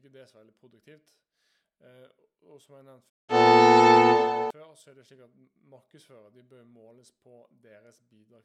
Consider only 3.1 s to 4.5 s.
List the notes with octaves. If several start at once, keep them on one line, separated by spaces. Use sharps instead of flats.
A#2 B3 A4